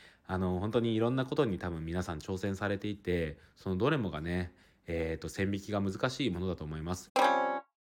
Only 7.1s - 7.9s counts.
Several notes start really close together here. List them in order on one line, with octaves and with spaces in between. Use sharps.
C4 G3 C#4 F3